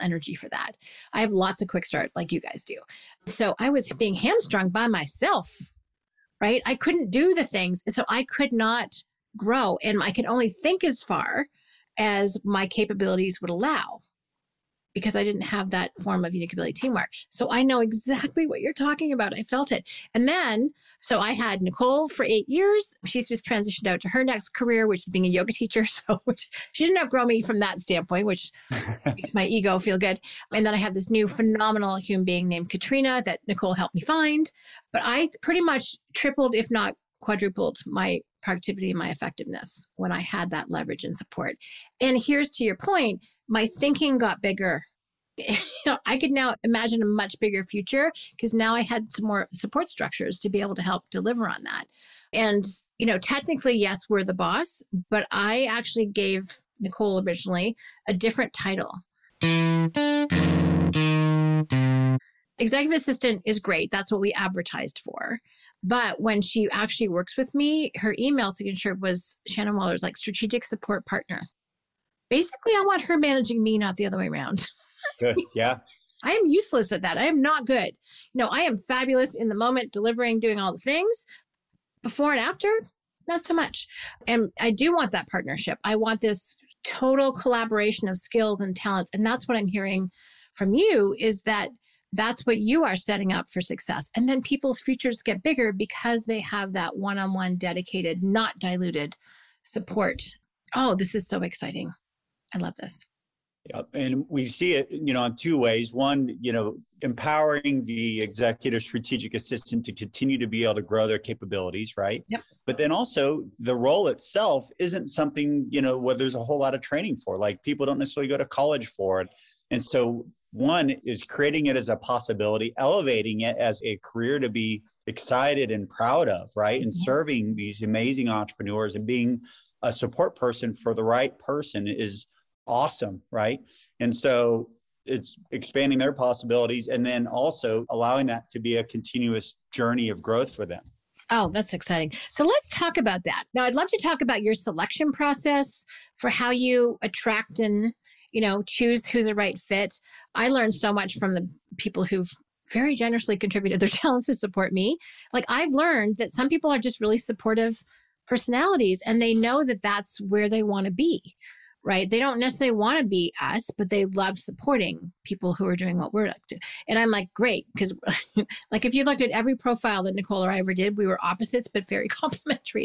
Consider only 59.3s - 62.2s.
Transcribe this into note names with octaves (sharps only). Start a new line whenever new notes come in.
E3
D4
F2 D#3
D#3
C3